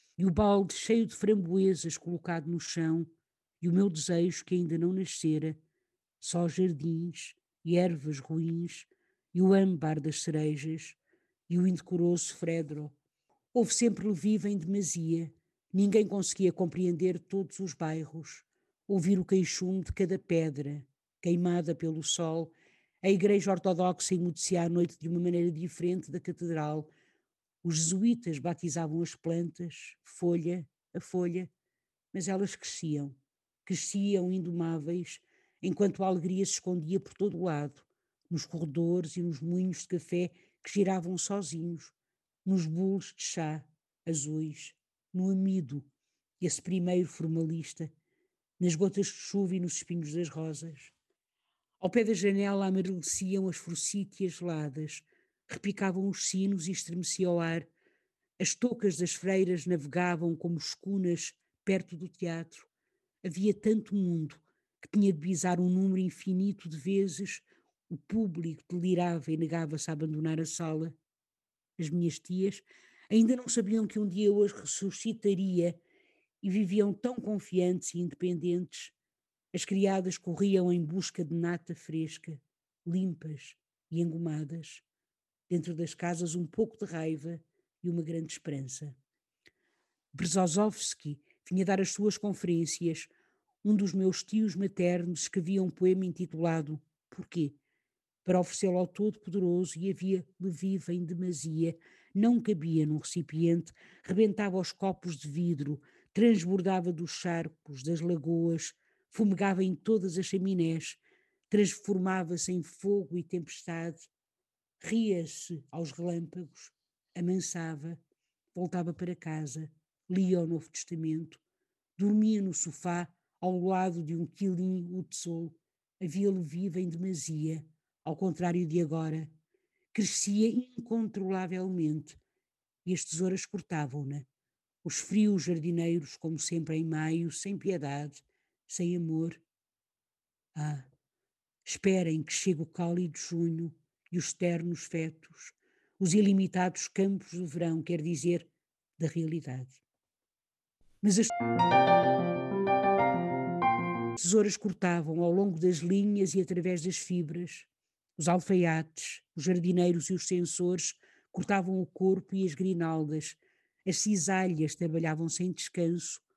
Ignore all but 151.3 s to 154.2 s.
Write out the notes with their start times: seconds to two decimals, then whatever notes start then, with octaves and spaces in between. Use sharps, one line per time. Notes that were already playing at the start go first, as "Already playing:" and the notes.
Already playing: F5
151.40 A#2
151.55 F3 A#5
151.71 C3 D5 G5
151.87 F3 D5 G5
152.03 C3 D5 G5
152.18 F3
152.36 C3
152.51 G3
152.67 C3 D5 G5
152.83 G3 D5 G5
152.98 C3 F5 A#5
153.14 F3
153.31 C3
153.47 F3
153.62 A#2 G5 C6
153.78 F3
153.94 A#2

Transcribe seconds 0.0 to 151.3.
e o balde cheio de framboesas colocado no chão, e o meu desejo que ainda não nascera, só jardins e ervas ruins, e o âmbar das cerejas, e o indecoroso fredro. Houve sempre Lviv em demasia, ninguém conseguia compreender todos os bairros, ouvir o queixume de cada pedra, queimada pelo sol, a Igreja Ortodoxa emudecia à noite de uma maneira diferente da Catedral. Os jesuítas batizavam as plantas, folha a folha, mas elas cresciam, cresciam indomáveis, enquanto a alegria se escondia por todo o lado, nos corredores e nos moinhos de café que giravam sozinhos, nos bulos de chá azuis, no amido, esse primeiro formalista, nas gotas de chuva e nos espinhos das rosas. Ao pé da janela amareleciam as forcítias geladas, repicavam os sinos e estremecia o ar. As toucas das freiras navegavam como escunas perto do teatro. Havia tanto mundo que tinha de bisar um número infinito de vezes. O público delirava e negava-se a abandonar a sala. As minhas tias ainda não sabiam que um dia hoje ressuscitaria e viviam tão confiantes e independentes. As criadas corriam em busca de nata fresca, limpas e engomadas. Dentro das casas, um pouco de raiva e uma grande esperança. Brzozowski vinha dar as suas conferências. Um dos meus tios maternos escrevia um poema intitulado Porquê? Para oferecê-lo ao Todo-Poderoso e havia leviva em demasia, não cabia num recipiente, rebentava os copos de vidro, transbordava dos charcos, das lagoas, fumegava em todas as chaminés, transformava-se em fogo e tempestade, ria-se aos relâmpagos, amansava, voltava para casa, lia o Novo Testamento, dormia no sofá ao lado de um quilim utsol, havia-lhe viva em demasia, ao contrário de agora, crescia incontrolavelmente e as tesouras cortavam-na os frios jardineiros, como sempre em maio, sem piedade, sem amor. Ah, esperem que chegue o cálido junho e os ternos fetos, os ilimitados campos do verão, quer dizer, da realidade. Mas as